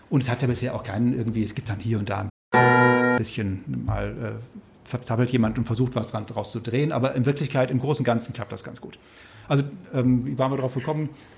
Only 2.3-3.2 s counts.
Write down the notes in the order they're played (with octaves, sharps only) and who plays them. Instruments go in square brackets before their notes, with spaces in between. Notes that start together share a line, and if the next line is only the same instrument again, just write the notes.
[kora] B2 [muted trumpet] A#4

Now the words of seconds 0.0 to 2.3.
Und es hat ja bisher auch keinen irgendwie, es gibt dann hier und da ein